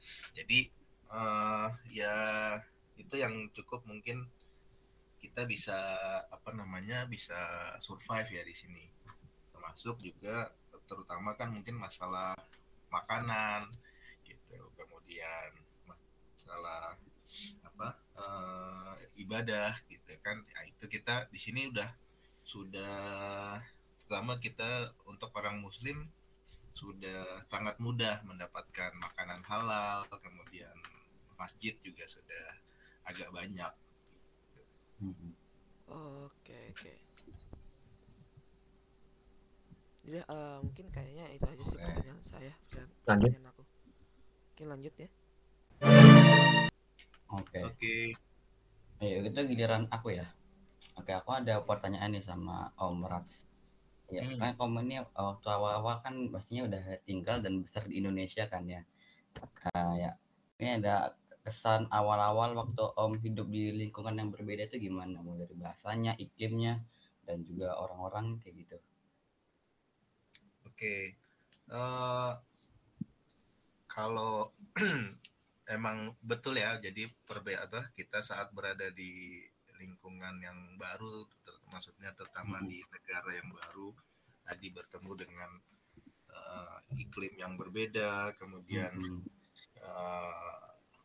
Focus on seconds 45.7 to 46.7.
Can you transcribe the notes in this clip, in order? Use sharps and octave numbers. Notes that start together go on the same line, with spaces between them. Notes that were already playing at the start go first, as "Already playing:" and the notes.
C#3 E3 A3 D5
A#5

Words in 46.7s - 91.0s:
Oke. oke Ya, itu giliran aku ya. Oke, aku ada pertanyaan nih sama Om Rats. Ya, Hmm. kan kamu ini waktu awal-awal kan pastinya udah tinggal dan besar di Indonesia kan ya. Nah, ya. Ini ada kesan awal-awal waktu Om hidup di lingkungan yang berbeda itu gimana? Mulai dari bahasanya, iklimnya, dan juga orang-orang kayak gitu. Oke, eh kalau emang betul ya, jadi perbedaan kita saat berada di lingkungan yang baru, ter- maksudnya terutama di negara yang baru, tadi bertemu dengan eh, iklim yang berbeda, Mhm. eh,